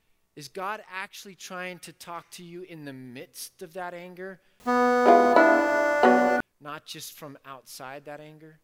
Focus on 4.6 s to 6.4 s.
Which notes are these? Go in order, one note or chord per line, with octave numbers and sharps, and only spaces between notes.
B3
G#3 E4 F4
D4 E4
F#3 B3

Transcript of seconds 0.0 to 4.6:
is God actually trying to talk to you in the midst of that anger,